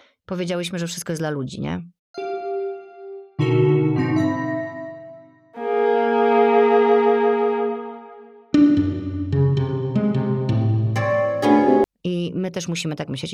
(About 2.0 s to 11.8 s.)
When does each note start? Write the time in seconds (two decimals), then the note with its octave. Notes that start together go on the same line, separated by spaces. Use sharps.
2.14 G4 F5
3.39 B2 D3 D#4 F#4 A4 A#4
3.95 G#2 B2 F3 C4 D#4
4.16 E5 B5 A#6
5.59 A#3 G#4
8.54 D4
8.77 F#2
9.32 C#3
9.57 C3
9.95 G#3
10.14 C3
10.49 A2
10.96 C4 C#5 D5
11.42 D2 B3 C#4 G#4
11.68 C3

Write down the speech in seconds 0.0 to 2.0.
powiedziałyśmy, że wszystko jest dla ludzi, nie?